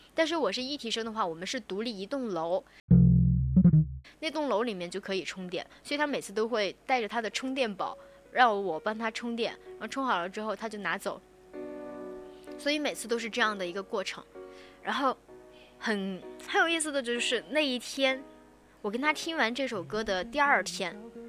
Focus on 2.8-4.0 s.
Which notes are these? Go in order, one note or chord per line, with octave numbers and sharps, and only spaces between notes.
C#2 C3 F3
F#3
F3
D#3